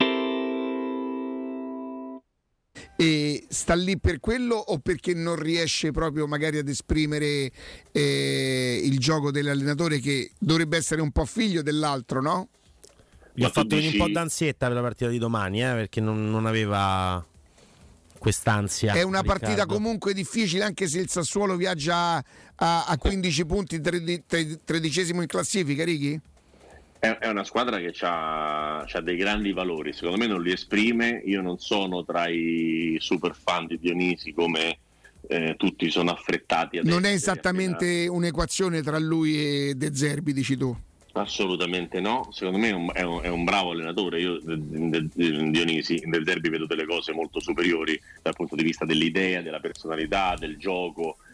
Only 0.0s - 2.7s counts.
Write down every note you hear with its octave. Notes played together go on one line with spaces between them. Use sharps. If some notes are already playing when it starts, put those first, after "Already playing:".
C4 E4 G4 A4 A#4 C5